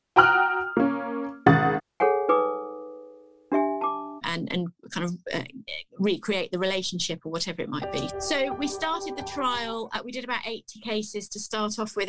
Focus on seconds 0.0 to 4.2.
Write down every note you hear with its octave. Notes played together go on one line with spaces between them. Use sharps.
F#4 G5 A#5 D#6 F6 F#6
A#3 C#4
G#1 C#3 F#5 D#6 A6
G#4 A4 C#5 F#5 G#5
D#4 B4 G#5 D6 D#6
D4 G4 E5 G#5
A5 D6